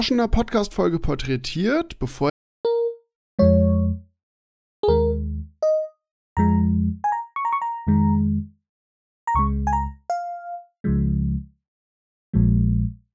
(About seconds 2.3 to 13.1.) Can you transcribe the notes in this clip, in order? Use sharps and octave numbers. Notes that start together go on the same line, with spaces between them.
A#4
F2 F3 G#3 C#5
G#4
D#2 D#3 G#3 A#4
D#5
F2 F3 G#3 A#5
G#5
A#5
C#6
A#5
C#6
A#5
F2 D#3 G#3
A#5
C#2 C#3 G#3 C#6
G#5
A#5
F5
C#2 C#3 F3 G#3
A#1 A#2 F3 G#3